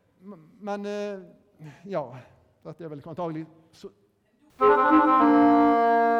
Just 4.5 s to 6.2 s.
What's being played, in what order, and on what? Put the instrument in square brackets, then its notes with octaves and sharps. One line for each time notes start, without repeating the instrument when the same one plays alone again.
[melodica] C4 [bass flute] G#4
[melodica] D4
C4
D4
[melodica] C4 [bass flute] D#4
[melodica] D4
C4
[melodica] A#3 [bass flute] D4